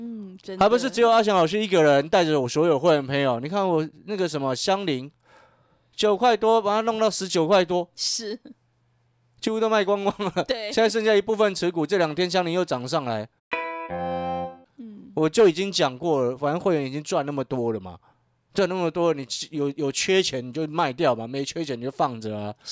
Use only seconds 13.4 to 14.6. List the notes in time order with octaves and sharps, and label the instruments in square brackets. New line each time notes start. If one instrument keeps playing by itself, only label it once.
[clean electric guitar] E4 B4
[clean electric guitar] F2 [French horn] C4